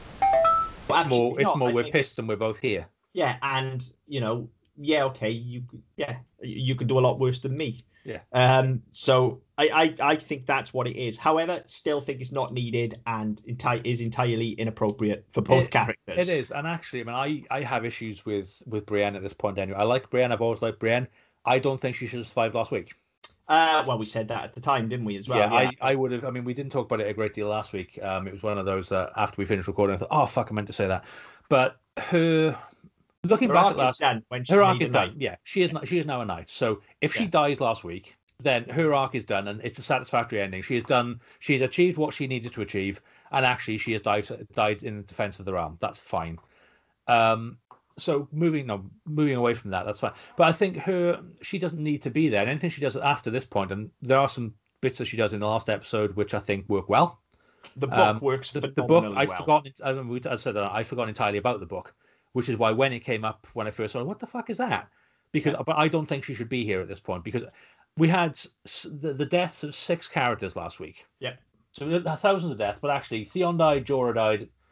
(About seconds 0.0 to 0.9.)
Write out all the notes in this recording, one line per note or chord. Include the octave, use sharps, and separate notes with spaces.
G5
E5
E6